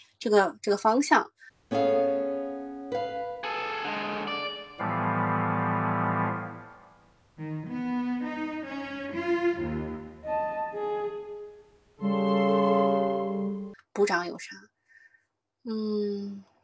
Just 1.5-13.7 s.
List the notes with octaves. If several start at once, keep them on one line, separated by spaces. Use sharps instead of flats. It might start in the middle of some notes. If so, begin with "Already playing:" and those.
B3 C#4 G#4 A4 F5
B4 F5
G#4 A4
D3 G#3
D5
A2 E3 F3 G3 B3 F5
D#3
B3
D#4
C#4
F4
D#2
D#5 A5
G#4
C#3 G3 A4 C6